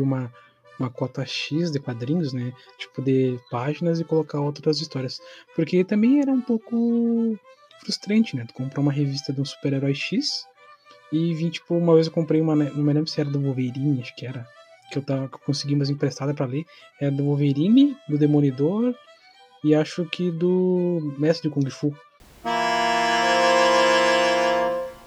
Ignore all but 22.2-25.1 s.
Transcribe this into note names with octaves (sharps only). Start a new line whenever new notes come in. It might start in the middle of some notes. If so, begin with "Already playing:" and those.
E3 A#3 E4 F4
C5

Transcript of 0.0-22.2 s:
uma, uma cota X de quadrinhos, né? Tipo, de páginas e colocar outras histórias. Porque também era um pouco frustrante, né? Tu comprar uma revista de um super-herói X e vim, tipo, uma vez eu comprei uma, não me lembro se era do Wolverine, acho que era, que eu, tava, que eu consegui umas emprestadas para ler. Era do Wolverine, do Demolidor e acho que do Mestre de Kung Fu,